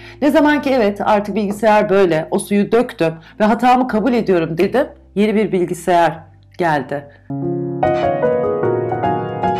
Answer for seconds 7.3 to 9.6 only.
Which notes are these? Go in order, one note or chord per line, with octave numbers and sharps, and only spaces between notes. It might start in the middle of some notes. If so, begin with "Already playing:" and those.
Already playing: C#3
F3
F4 D#5 F#5
C#5 F5
A#3 B4 D#5
G#4
A#2 F#4 A#4
F#5
F#3 F5 G#5
F#3 F5 G#5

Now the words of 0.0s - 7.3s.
Ne zaman ki evet artık bilgisayar böyle, o suyu döktüm ve hatamı kabul ediyorum dedim. Yeni bir bilgisayar geldi